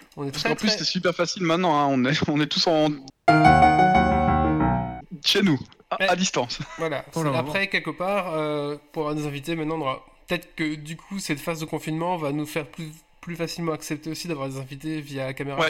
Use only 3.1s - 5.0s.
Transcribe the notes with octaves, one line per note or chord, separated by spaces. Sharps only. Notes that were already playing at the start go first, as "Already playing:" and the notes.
D#3 F5
D#2 F#5
D#3 F#5
F#3 F#5
D#2 F#5
D#2
D#2
D#3
B1